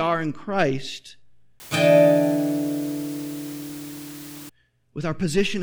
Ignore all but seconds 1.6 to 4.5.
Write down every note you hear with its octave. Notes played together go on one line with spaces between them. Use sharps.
D3 E3 D#5 G5 A5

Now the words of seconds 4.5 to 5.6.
with our position